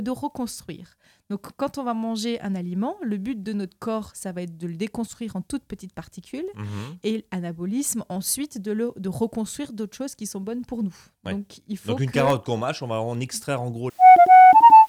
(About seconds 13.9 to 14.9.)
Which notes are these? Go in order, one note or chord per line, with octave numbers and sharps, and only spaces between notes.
F#5
F5
F#5
A5
A#5
A5